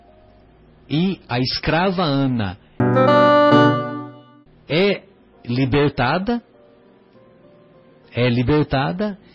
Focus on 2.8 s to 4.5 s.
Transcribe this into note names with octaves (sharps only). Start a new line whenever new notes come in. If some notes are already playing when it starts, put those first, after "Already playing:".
Already playing: G2 B2
C4
D4
B2 D3 D4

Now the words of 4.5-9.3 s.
é libertada, é libertada